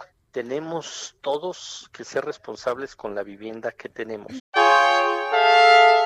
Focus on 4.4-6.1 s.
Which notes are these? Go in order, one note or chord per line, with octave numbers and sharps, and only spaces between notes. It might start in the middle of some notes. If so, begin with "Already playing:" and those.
F4 G#4 C#5 G5
G#4 A4 E5 F5